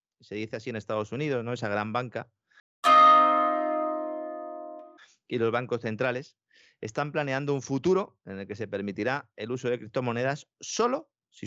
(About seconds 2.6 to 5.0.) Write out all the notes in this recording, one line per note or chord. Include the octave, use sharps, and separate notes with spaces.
C4 D#4 F4 D6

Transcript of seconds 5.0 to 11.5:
y los bancos centrales, están planeando un futuro en el que se permitirá el uso de criptomonedas solo si